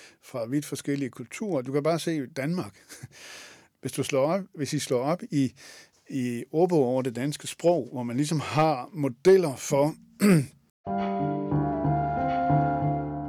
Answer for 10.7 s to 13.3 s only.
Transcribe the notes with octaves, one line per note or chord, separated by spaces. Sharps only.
G3 F5
D3
D2
F5
E5
D2 F5
C4
D2
D2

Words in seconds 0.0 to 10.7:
fra vidt forskellige kulturer. Du kan bare se Danmark. Hvis, du slår op, hvis I slår op i, i ordbog over det danske sprog, hvor man ligesom har modeller for,